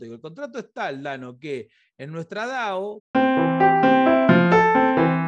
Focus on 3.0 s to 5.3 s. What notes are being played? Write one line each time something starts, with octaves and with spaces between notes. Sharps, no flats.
C4
E3
G4
C4
E4
F3
A4
C4
E3